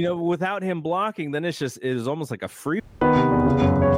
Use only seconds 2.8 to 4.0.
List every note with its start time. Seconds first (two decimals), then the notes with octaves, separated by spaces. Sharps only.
3.01 D#3 B3 B4
3.16 C3
3.31 E2
3.46 C#3
3.61 F#2
3.82 C#5